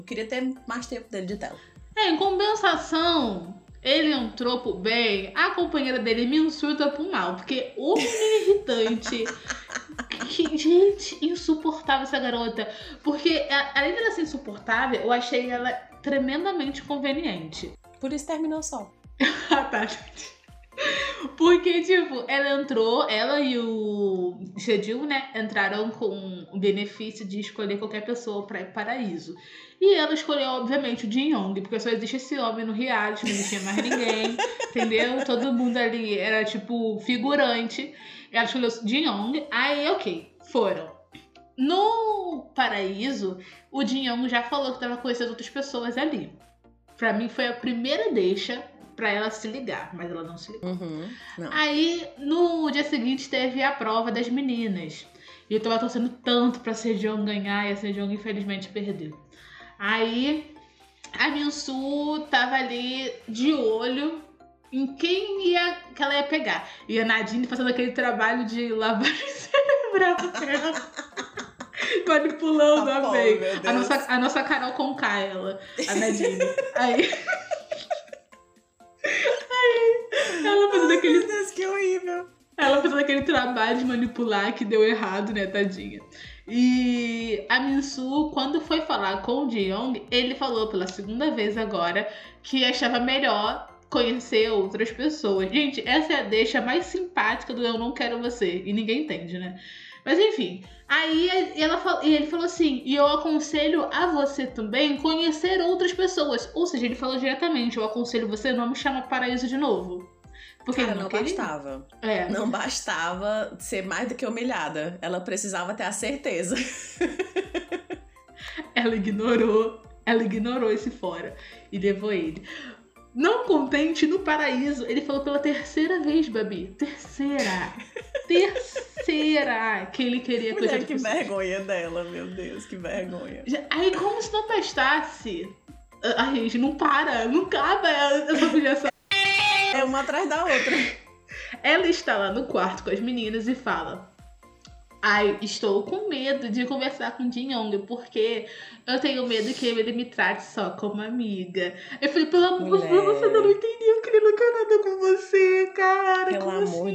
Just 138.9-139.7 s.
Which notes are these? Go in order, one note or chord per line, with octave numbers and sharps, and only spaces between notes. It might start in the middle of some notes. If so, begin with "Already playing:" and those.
G4
G4
G#4
G4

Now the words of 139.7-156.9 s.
É uma atrás da outra. Ela está lá no quarto com as meninas e fala: Ai, estou com medo de conversar com o Jin Yong, porque eu tenho medo que ele me trate só como amiga. Eu falei, pelo amor de Deus, você não entendeu que ele não quer nada com você, cara. Pelo como amor assim?